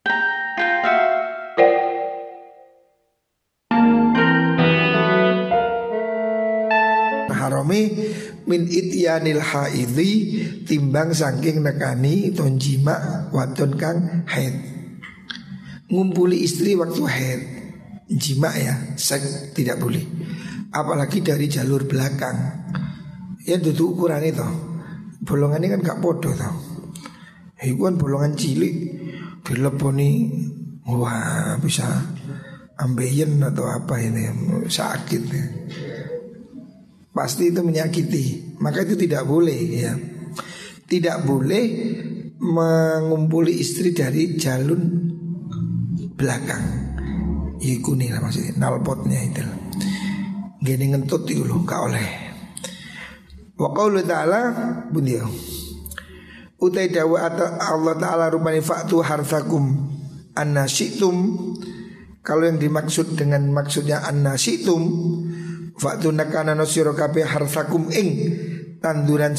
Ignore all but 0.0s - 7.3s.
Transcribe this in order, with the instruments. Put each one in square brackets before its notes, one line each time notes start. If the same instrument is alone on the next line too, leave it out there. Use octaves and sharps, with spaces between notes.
[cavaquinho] G5 A#5
F4 G5 A#5
F#4 E5 F5
[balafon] F4 A#4 C5 D5 F#5 G5
[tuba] G#1 [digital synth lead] A#3 [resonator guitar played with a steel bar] A5
[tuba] E3 [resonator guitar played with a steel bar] C4 A#4 [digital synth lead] G6
[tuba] F#2 [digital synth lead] E3 [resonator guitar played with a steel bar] G3 [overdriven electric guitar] B3
[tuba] F#3 [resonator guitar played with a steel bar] A3
[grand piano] A#4 F5
[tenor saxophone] A3
[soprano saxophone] A5
[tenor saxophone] C#4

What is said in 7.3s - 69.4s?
harami min ityanil haidhi timbang saking nekani tonjima wadon kang haid. Ngumpuli istri waktu haid. Jima ya seks tidak boleh. Apalagi dari jalur belakang. Ya duduk ukuran itu. Bolongan ini kan gak podo tau Itu kan bolongan cilik dileponi wah bisa ambeien atau apa ini sakit ya. pasti itu menyakiti. Maka itu tidak boleh ya. Tidak boleh mengumpuli istri dari jalur belakang. Iku nih lah maksudnya nalpotnya itu gini ngentut itu loh gak oleh. Wa ta'ala bunyi Utai dawa atau Allah Ta'ala rupani faktu harfakum An-nasitum Kalau yang dimaksud dengan maksudnya an-nasitum Faktu nakana no sirokabe harfakum ing Tanduran